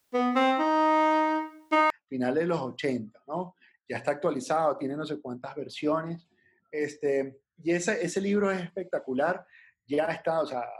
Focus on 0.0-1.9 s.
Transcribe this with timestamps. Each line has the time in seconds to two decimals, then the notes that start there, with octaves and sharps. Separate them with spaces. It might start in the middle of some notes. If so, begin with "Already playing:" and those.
0.14 B3
0.36 C4
0.59 D#4
1.72 D#4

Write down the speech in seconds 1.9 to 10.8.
finales de los 80, ¿no? Ya está actualizado, tiene no sé cuántas versiones. Este, y ese, ese libro es espectacular ya está, o sea,